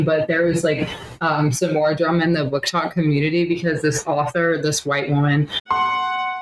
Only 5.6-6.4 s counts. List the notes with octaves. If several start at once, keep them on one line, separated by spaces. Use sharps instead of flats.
F#5 C6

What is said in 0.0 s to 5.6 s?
but there was like um, some more drama in the BookTok community because this author, this white woman,